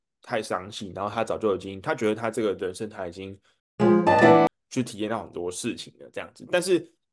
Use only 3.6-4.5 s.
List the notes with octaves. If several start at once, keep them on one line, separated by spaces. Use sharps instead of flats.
F3 G#3
G2 D#5 A5
E3 B3 D4 E4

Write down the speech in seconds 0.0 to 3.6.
太伤心。然后她早就已经，她觉得她这个人生她已经